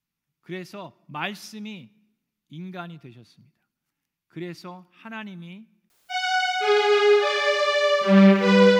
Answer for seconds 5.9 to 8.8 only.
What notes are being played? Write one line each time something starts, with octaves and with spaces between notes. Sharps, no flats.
F#5
G#4
D5
G3
B4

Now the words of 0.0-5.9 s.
그래서 말씀이 인간이 되셨습니다. 그래서 하나님이